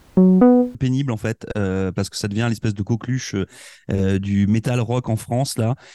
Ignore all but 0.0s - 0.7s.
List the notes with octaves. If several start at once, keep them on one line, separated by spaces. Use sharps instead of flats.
F#3
B3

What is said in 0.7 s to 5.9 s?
pénible en fait, euh, parce que ça devient l'espèce de coqueluche du metal rock en France là.